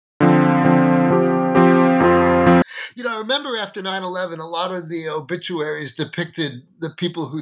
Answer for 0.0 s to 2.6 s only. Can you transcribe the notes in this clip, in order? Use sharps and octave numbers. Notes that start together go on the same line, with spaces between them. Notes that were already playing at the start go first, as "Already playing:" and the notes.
D3 F3 C4
D3 F3 C4
F3 C4 G4
F3 C4 G4
F2 F3 C4 F4
F3 C4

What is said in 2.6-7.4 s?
You know, I remember after 9-11, a lot of the obituaries depicted the people who